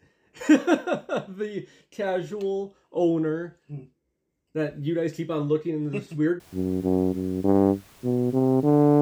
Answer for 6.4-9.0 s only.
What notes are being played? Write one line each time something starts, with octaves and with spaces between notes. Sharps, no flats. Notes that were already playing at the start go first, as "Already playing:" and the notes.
F#2
F#2
F#2
G2
B2
C3
D3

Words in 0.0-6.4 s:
the casual owner hmm. that you guys keep on looking in this weird